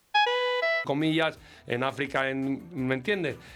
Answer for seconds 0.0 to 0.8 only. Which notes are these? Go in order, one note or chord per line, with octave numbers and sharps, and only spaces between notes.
G#5
B4
E5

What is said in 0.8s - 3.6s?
comillas, en África, en, ¿me entiendes?